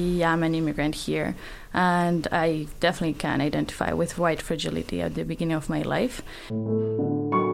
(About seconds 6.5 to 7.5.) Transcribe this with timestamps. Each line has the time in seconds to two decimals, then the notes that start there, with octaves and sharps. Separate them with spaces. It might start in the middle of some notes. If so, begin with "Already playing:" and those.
Already playing: A2
6.66 A3
6.99 D3
7.32 F#3 C#6